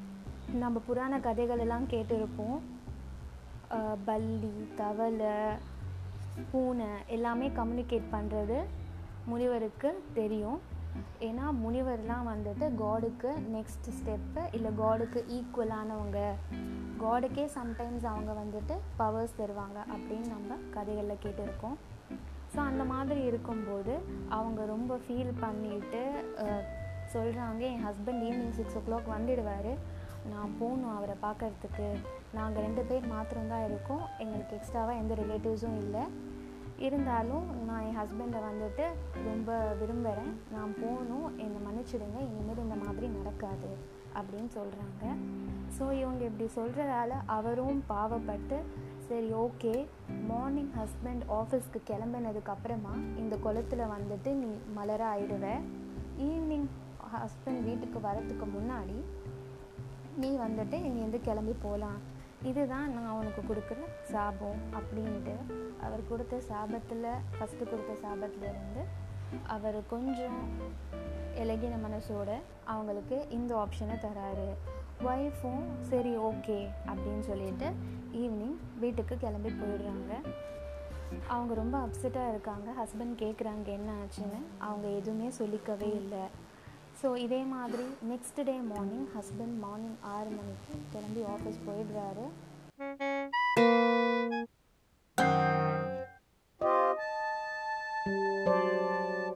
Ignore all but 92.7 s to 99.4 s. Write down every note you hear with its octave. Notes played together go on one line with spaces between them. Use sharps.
C#4
C#4
B5
A#3 B4
G#5
F#2 D#3 C4 F#5 G6 C7
C4 F4 G4 D#5
A5
G3
F#3 C5 D5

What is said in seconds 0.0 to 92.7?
நம்ம புராண கதைகளெல்லாம் கேட்டிருப்போம். பல்லி தவளை பூனை எல்லாமே கம்யூனிகேட் பண்ணுறது முனிவருக்கு தெரியும். ஏன்னா முனிவர்லாம் வந்துட்டு காடுக்கு நெக்ஸ்ட் ஸ்டெப்பு இல்லை காடுக்கு ஈக்குவலானவங்க காடுக்கே சம்டைம்ஸ் அவங்க வந்துட்டு பவர்ஸ் தருவாங்க அப்படின்னு நம்ம கதைகளில் கேட்டிருக்கோம். ஸோ அந்த மாதிரி இருக்கும்போது அவங்க ரொம்ப ஃபீல் பண்ணிட்டு சொல்கிறாங்க என் husband evening six o'clock வந்துடுவார். நான் போகணும் அவரை பார்க்கறதுக்கு. நாங்கள் ரெண்டு பேர் மாத்திரம்தான் இருக்கோம். எங்களுக்கு எக்ஸ்ட்ராவாக எந்த ரிலேட்டிவ்ஸும் இல்லை. இருந்தாலும் நான் என் ஹஸ்பண்டை வந்துட்டு ரொம்ப விரும்புகிறேன் நான் போகணும். என்னை மன்னிச்சிடுங்க. இனிமேல் இந்த மாதிரி நடக்காது அப்படின்னு சொல்கிறாங்க ஸோ இவங்க இப்படி சொல்கிறதால அவரும் பாவப்பட்டு சரி ஓகே மார்னிங் ஹஸ்பண்ட் ஆஃபீஸ்க்கு கிளம்பினதுக்கப்புறமா இந்த குளத்தில் வந்துட்டு நீ மலர ஆயிடுவ ஈவினிங் ஹஸ்பண்ட் வீட்டுக்கு வரத்துக்கு முன்னாடி நீ வந்துட்டு இங்கேருந்து கிளம்பி போகலாம் இதுதான் நான் உனக்கு கொடுக்குற சாபம் அப்படின்ட்டு. அவர் கொடுத்த சாபத்தில் ஃபஸ்ட்டு கொடுத்த சாபத்துலேருந்து அவர் கொஞ்சம் இலகின மனசோட அவங்களுக்கு இந்த ஆப்ஷனை தராரு. ஒய்ஃபும் சரி ஓகே அப்படின்னு சொல்லிட்டு ஈவினிங் வீட்டுக்கு கிளம்பி போயிடுறாங்க. அவங்க ரொம்ப அப்செட்டாக இருக்காங்க. ஹஸ்பண்ட் கேட்குறாங்க என்ன ஆச்சுன்னு அவங்க எதுவுமே சொல்லிக்கவே இல்லை. ஸோ இதே மாதிரி next day morning husband morning ஆறு மணிக்கு கிளம்பி ஆஃபீஸ் போயிடுறாரு.